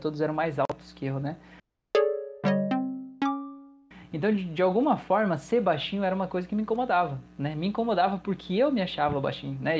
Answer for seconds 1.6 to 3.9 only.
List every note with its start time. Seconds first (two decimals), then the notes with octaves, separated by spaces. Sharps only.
1.95 G#4 A4 C#5 D5
2.44 D3 G3 C#5 D#5
2.71 C4
3.22 C#4 D6